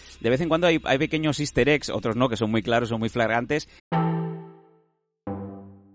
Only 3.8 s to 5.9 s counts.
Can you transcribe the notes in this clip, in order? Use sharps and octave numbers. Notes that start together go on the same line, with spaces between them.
E3 G4 A4
G2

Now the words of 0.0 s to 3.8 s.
de vez en cuando hay, pequeños easter eggs, otros no, que son muy claros, son muy flagrantes.